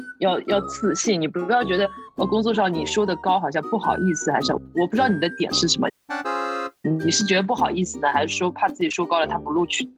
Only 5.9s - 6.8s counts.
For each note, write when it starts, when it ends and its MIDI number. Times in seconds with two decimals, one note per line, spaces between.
6.10 6.21 61
6.10 6.21 62
6.10 6.21 78
6.10 6.21 79
6.10 6.21 81
6.25 6.66 61
6.25 6.66 65
6.25 6.66 68
6.25 6.66 72
6.25 6.66 88